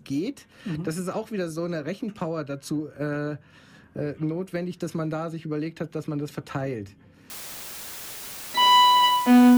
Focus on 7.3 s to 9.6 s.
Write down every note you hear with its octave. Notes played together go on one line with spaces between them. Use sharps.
B5
B3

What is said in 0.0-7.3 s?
geht. Mhm. Das ist auch wieder so eine Rechenpower dazu äh, äh, notwendig, dass man da sich überlegt hat, dass man das verteilt.